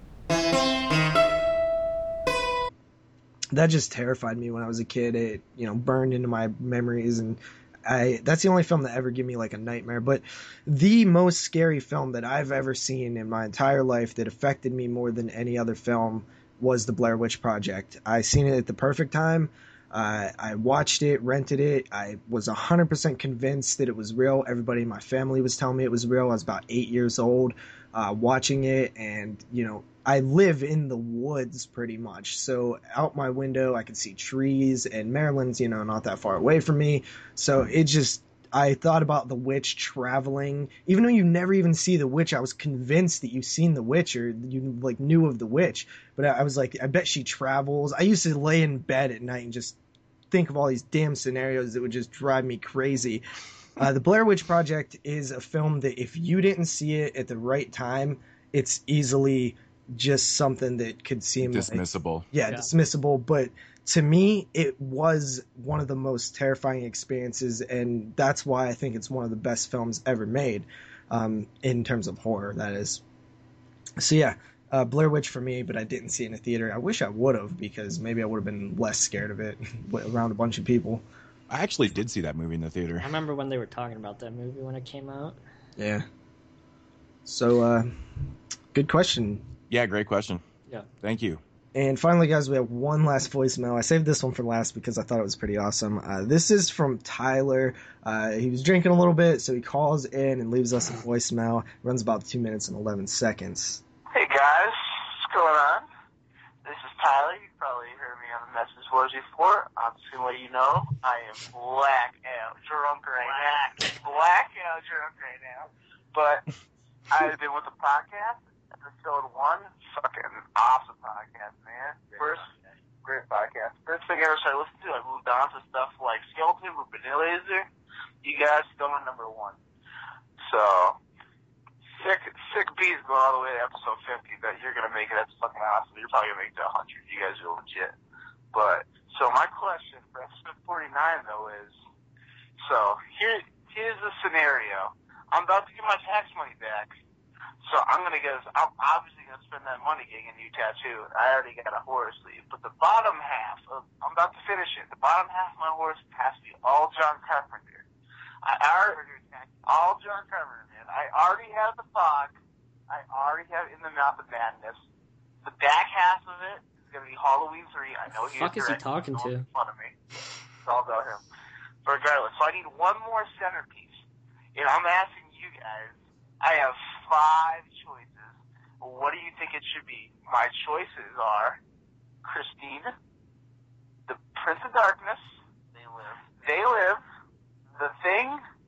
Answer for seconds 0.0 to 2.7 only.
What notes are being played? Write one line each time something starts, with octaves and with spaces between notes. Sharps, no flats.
E3
C4
D#3
E5
B4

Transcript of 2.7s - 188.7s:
that just terrified me when I was a kid. It, you know, burned into my memories and I, that's the only film that ever gave me like a nightmare. But the most scary film that I've ever seen in my entire life that affected me more than any other film was the Blair Witch Project. I seen it at the perfect time. Uh, I watched it, rented it. I was 100% convinced that it was real. Everybody in my family was telling me it was real. I was about eight years old, uh, watching it. And, you know, I live in the woods pretty much. So out my window, I can see trees and Maryland's, you know, not that far away from me. So it just, I thought about the witch traveling. Even though you never even see the witch, I was convinced that you've seen the witch or you like knew of the witch. But I, was like, I bet she travels. I used to lay in bed at night and just think of all these damn scenarios that would just drive me crazy. Uh, the Blair Witch Project is a film that if you didn't see it at the right time, it's easily just something that could seem like, Dismissible. yeah, Yeah. dismissible. But to me, it was one of the most terrifying experiences, and that's why I think it's one of the best films ever made, um, in terms of horror. That is. So yeah, uh, Blair Witch for me, but I didn't see it in a theater. I wish I would have because maybe I would have been less scared of it around a bunch of people. I actually did see that movie in the theater. I remember when they were talking about that movie when it came out. Yeah. So, uh, good question. Yeah, great question. Yeah. Thank you. And finally, guys, we have one last voicemail. I saved this one for last because I thought it was pretty awesome. Uh, this is from Tyler. Uh, he was drinking a little bit, so he calls in and leaves us a voicemail. It runs about two minutes and 11 seconds. Hey guys, what's going on? This is Tyler. You probably heard me on the message boards before. I'm just gonna let you know I am blackout drunk right now. Blackout drunk right now. But I've been with the podcast, episode one. Fucking awesome podcast, man. First, great podcast. First thing I ever started listening to, I moved on to stuff like Skeleton with Vanilla Laser. You guys still are number one. So, sick, sick bees going all the way to episode 50 that you're going to make it. That's fucking awesome. You're probably going to make it to 100. You guys are legit. But, so my question for episode 49 though is, so here, here's the scenario. I'm about to get my tax money back. So I'm gonna get. I'm obviously gonna spend that money getting a new tattoo. I already got a horror sleeve, but the bottom half of I'm about to finish it. The bottom half of my horse has to be all John Carpenter. I already all John Carpenter, man. I already have the fog. I already have in the mouth of madness. The back half of it is gonna be Halloween three. I know he Fuck is he talking to? Fun of me. It's all about him. But regardless, so I need one more centerpiece, and I'm asking you guys. I have five choices. What do you think it should be? My choices are Christine, The Prince of Darkness, They Live, They Live, The Thing,